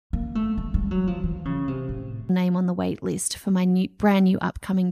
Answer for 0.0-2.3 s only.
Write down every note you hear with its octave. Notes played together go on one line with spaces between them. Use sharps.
A#3
A3
G#3
G3
F#3
F3
E3
C#3
C3
A2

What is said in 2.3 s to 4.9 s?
name on the wait list for my new brand new upcoming